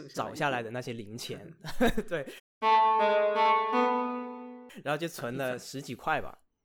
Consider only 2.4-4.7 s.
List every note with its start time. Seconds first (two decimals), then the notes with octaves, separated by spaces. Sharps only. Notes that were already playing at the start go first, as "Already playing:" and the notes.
2.63 A3
3.00 G#3
3.36 A3
3.73 B3